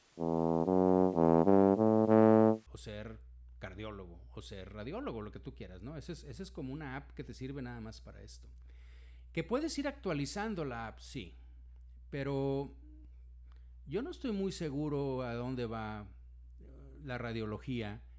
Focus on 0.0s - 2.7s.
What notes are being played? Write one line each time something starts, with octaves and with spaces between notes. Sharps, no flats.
E2
F#2
E2
G2
A2
A2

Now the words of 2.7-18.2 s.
O ser cardiólogo o ser radiólogo, lo que tú quieras, ¿no? Esa es, ese es como una app que te sirve nada más para esto. Que puedes ir actualizando la app, sí. Pero yo no estoy muy seguro a dónde va eh, la radiología